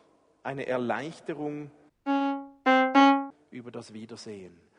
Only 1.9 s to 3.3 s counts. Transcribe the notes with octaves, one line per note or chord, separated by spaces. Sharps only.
C#4
C4
C#4